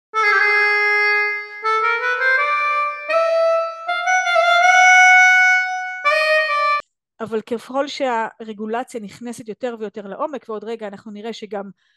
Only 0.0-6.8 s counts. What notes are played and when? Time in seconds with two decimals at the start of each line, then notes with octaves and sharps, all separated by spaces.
0.15 A4
0.23 G#4
0.32 G4
0.40 G#4
1.64 A4
1.83 A#4
2.01 B4
2.20 C5
2.38 D5
3.09 D#5
3.13 E5
3.88 F5
4.06 F#5
4.25 F5
4.36 E5
4.44 F5
4.62 F#5
6.05 D5
6.12 D#5
6.49 D5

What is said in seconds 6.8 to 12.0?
אבל ככל שהרגולציה נכנסת יותר ויותר לעומק, ועוד רגע אנחנו נראה שגם